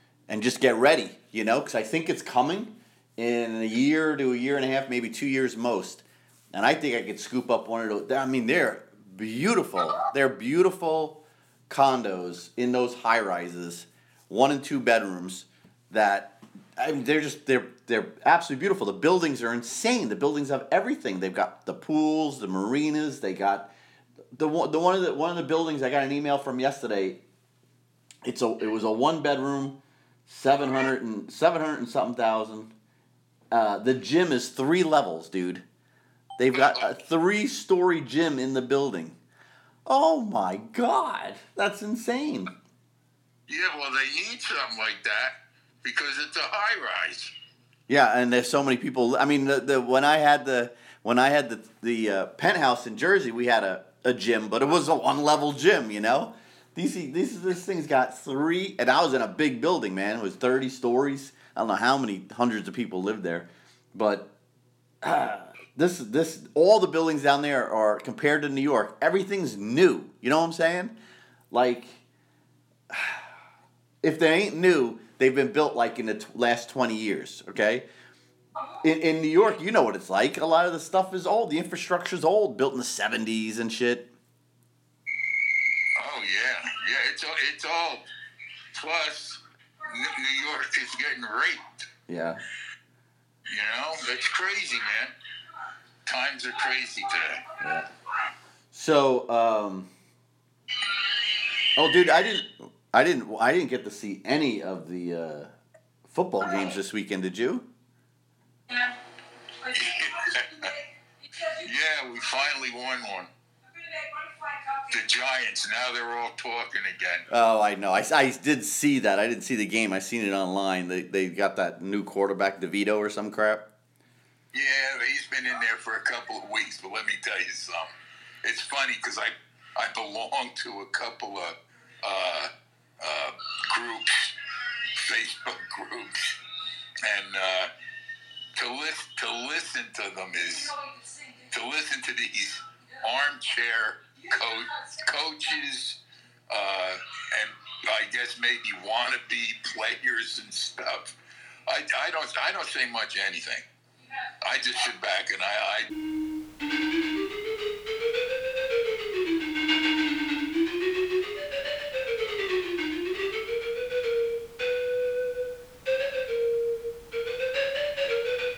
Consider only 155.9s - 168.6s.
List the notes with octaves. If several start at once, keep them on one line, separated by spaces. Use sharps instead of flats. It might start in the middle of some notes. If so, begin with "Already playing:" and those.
Already playing: D#4
D4
D#4
D#4
E4
D#4
G4
G#4
A4
G#4
A4
A#4
B4
C5
C5
C5
A#4
A4
G#4
F#4
E4
D#4
D#4
D#4
D#4
D#4
D4
D#4
D4
D#4
E4
F4
F#4
F#4
F#4
G#4
D5
C#5
D5
D5
C5
A#4
A4
G#4
G4
F#4
F4
D#4
F4
F#4
G#4
G4
A4
A#4
A#4
B4
B4
A#4
B4
C5
C#5
C5
A#4
A#4
B4
C5
C#5
D5
C#5
A#4
B4
B4